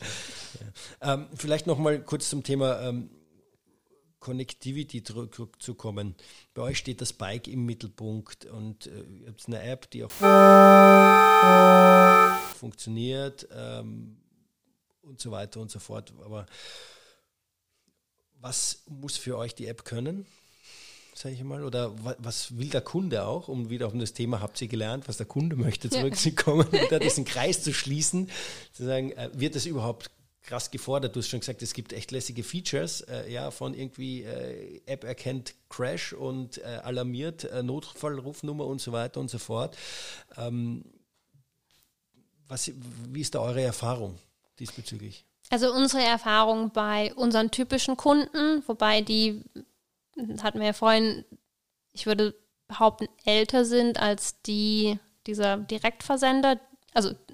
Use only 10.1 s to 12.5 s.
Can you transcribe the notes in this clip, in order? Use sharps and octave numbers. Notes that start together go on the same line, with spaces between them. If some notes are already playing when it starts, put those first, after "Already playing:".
G3 A4 G5 D#6
F#3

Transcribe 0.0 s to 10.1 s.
ja. ähm, vielleicht nochmal kurz zum Thema ähm, Connectivity zurückzukommen. Bei euch steht das Bike im Mittelpunkt und äh, ihr habt eine App, die auch